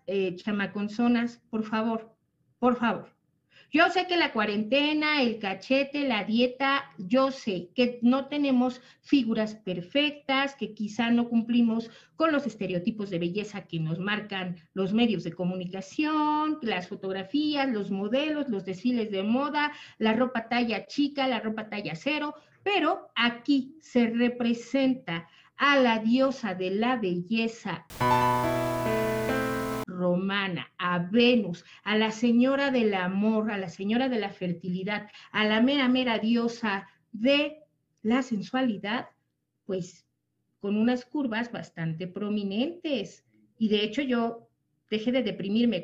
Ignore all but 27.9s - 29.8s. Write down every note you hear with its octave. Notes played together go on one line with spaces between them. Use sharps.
B2 B5
A5
B5
E4
A3
C4